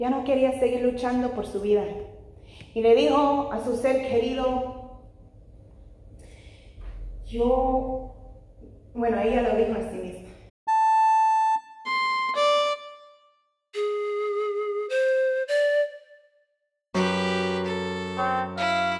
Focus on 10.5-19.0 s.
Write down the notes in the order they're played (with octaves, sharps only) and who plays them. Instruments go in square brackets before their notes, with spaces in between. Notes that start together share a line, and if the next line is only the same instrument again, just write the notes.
[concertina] A5
[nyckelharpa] C6
D5
[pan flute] G#4
C5
D5
[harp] F#2 [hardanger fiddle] G4 B4
[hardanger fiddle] A4
[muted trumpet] C4 [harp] C#5
[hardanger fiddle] E4 [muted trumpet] F5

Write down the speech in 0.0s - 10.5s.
Ya no quería seguir luchando por su vida. Y le dijo a su ser querido, yo, bueno, ella lo dijo a sí misma,